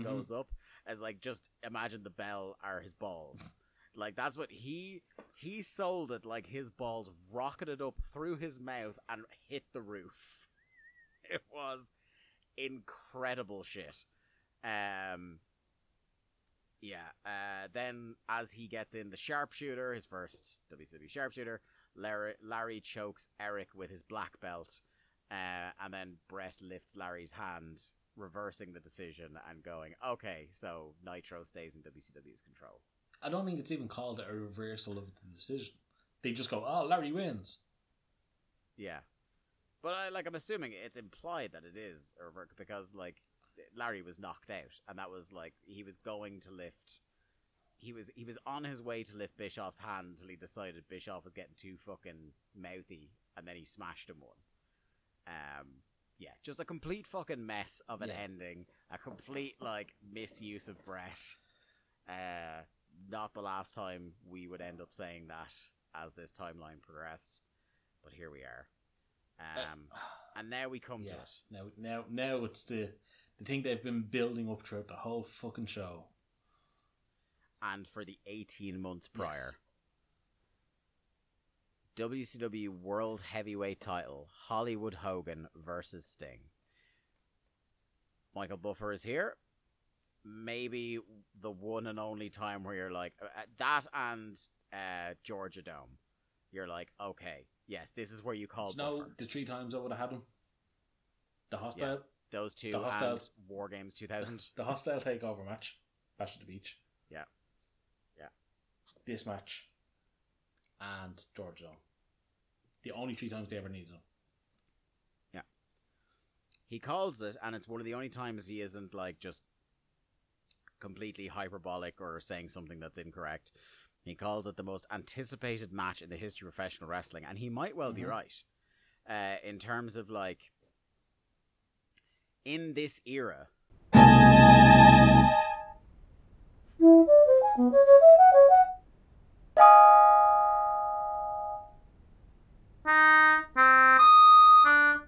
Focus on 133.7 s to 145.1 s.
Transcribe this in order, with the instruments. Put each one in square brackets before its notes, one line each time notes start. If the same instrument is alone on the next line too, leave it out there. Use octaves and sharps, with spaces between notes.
[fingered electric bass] C2 B2 A3 [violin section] D#5 G#5 A5
[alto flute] E4
D5
C5
G#5
B3
C#5
C#5
E5
F#5
C#5
F#5
[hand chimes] D#5 F5 G#5 D#6
[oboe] D#4
C4
D#6
D4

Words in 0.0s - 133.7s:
goes up as like just imagine the bell are his balls. Like that's what he he sold it like his balls rocketed up through his mouth and hit the roof. It was incredible shit. Um yeah. Uh, then, as he gets in the sharpshooter, his first WCW sharpshooter, Larry, Larry chokes Eric with his black belt, uh, and then Bret lifts Larry's hand, reversing the decision and going, "Okay, so Nitro stays in WCW's control." I don't think it's even called a reversal of the decision. They just go, oh, Larry wins. Yeah, but I like I'm assuming it's implied that it is a rever- because like Larry was knocked out, and that was like he was going to lift. He was he was on his way to lift Bischoff's hand until he decided Bischoff was getting too fucking mouthy, and then he smashed him one. Um, yeah, just a complete fucking mess of an Yeah. ending, a complete like misuse of Bret. Uh, not the last time we would end up saying that as this timeline progressed, but here we are. Um, and now we come to Yeah. it. Now, now, now it's the the thing they've been building up throughout the whole fucking show. and for the 18 months prior. Yes. WCW World Heavyweight title Hollywood Hogan versus Sting. Michael Buffer is here. Maybe the one and only time where you're like, uh, that and uh, Georgia Dome. You're like, okay, yes, this is where you call know the three times I would have had him? The hostile, Those two the hostile- and War Games 2000. the hostile takeover match, Bash at the Beach. yeah. Yeah. This match, and Georgia Dome. The only three times they ever needed him. Yeah. He calls it, and it's one of the only times he isn't like just completely hyperbolic or saying something that's incorrect. He calls it the most anticipated match in the history of professional wrestling, and he might well be right. Uh, in terms of like, in this era,